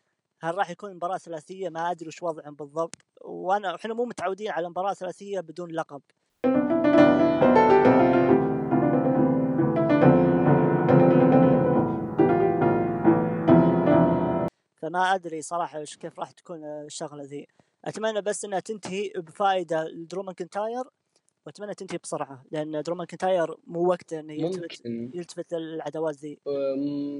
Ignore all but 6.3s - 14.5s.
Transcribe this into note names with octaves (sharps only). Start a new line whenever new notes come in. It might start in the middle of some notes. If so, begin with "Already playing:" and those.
C4
B1 B2 D4
E4
D4
E4
B1 B2 D4
E4
B1 B2 C5
A4
G4
B1 B2 C4
F4
F4
D2 C3 E3 G4
D2 C3 E3 F4
D4
C4
C4
D2 C3 E3 B3
D2 C3 E3
E4
D4
E1 E2 D3 F3 C4
E1 E2 D3 F3
E1 E2 D3 F3 C4
C4
B3
C4
E1 E2 D3 F3 C4
B3
C4
B4
B1 A2 E3
B1 A2 E3 G4
F4
G4
B1 A2 E3 F4
B1 A2 E3
E1 E2 C3 F3 E4
D4
E1 E2 C3 F3 E4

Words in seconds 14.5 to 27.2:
فما أدري صراحة وش كيف راح تكون الشغلة ذي. أتمنى بس إنها تنتهي بفائدة لدرو ماكنتاير وأتمنى تنتهي بسرعة لأن درو ماكنتاير مو وقته إنه يلتفت يلتفت للعداوات ذي.